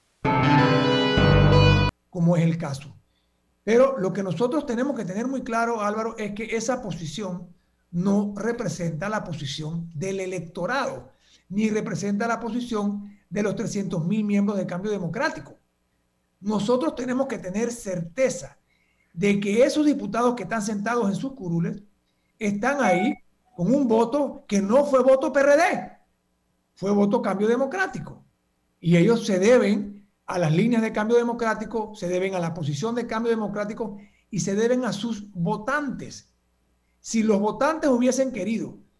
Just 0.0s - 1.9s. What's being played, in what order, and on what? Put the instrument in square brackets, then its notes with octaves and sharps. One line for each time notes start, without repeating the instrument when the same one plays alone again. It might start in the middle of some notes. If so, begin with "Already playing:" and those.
[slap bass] C3 [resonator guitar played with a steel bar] D#4 A4
[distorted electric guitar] D3
[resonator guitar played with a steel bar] G3 G#3 G#4 [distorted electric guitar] B4
[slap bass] G1 D#3 [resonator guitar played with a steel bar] D3 F3 D#4
[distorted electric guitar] B4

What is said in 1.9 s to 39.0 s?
como es el caso. Pero lo que nosotros tenemos que tener muy claro, Álvaro, es que esa posición no representa la posición del electorado, ni representa la posición de los 300 mil miembros de Cambio Democrático. Nosotros tenemos que tener certeza de que esos diputados que están sentados en sus curules están ahí con un voto que no fue voto PRD, fue voto Cambio Democrático. Y ellos se deben a las líneas de cambio democrático, se deben a la posición de cambio democrático y se deben a sus votantes. Si los votantes hubiesen querido